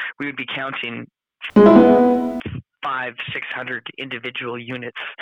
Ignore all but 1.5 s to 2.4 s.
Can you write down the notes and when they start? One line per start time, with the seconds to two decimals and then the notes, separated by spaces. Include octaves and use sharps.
1.56 G#3
1.66 E4
1.76 B3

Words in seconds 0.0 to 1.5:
we would be counting